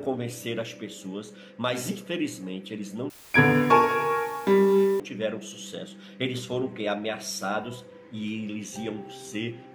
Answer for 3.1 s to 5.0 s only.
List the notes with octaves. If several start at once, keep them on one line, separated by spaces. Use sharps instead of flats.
D3 B3 G#6 D7
A#4 G#5 A5 C#6
G3